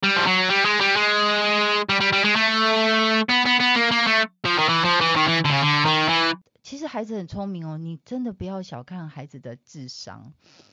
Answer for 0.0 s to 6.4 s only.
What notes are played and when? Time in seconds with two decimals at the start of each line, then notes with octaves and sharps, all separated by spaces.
0.03 G3
0.16 F3
0.27 F#3
0.50 G3
0.65 G#3
0.81 G3
0.96 G#3
1.89 G3
2.01 G3
2.13 G3
2.25 G#3
2.36 A3
3.29 B3
3.45 B3
3.60 B3
3.76 A#3
3.91 A#3
4.07 A3
4.45 F3
4.59 D#3
4.69 E3
4.84 F3
5.00 E3
5.16 D#3
5.27 E3
5.45 D3
5.50 C#3
5.62 D3
5.85 D#3
6.09 E3